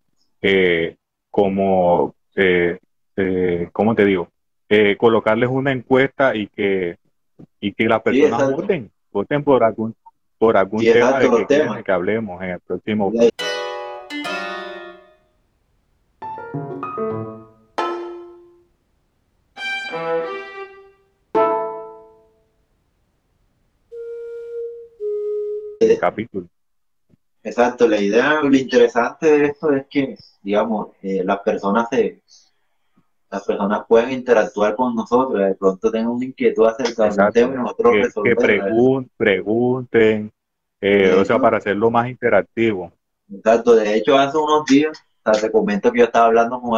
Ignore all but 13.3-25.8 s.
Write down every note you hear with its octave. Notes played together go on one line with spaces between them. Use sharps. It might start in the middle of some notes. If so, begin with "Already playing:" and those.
F#4 G#4 B4 D5 D#5
D4
F#3 G3 F4 F#4 D#5
A5
A#4
C#3
F#4
D#6
A3
A2
F4 A4
G5
E3
G4
E4 A4
A#4
G#4